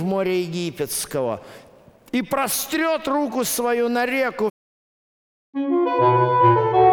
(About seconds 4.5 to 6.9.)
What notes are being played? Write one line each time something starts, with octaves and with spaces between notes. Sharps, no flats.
C#4
F4
B4
B2
B4
A#2
A4
F#4